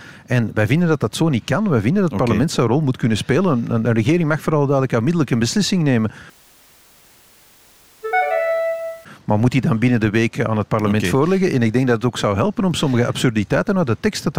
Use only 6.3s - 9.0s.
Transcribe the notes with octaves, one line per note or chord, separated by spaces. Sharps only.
A4
F#5
D5
E5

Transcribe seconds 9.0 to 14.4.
Maar moet die dan binnen de week aan het parlement voorleggen? En ik denk dat het ook zou helpen om sommige absurditeiten uit de teksten te